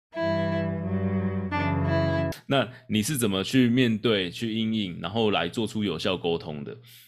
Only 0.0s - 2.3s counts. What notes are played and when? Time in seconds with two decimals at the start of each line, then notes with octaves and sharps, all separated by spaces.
0.16 G2 E3 E4
0.84 G2 F#3
1.52 F#2 C#3 E3 D4
1.86 E4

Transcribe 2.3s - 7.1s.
那你是怎么去面对、去因应，然后来做出有效沟通的？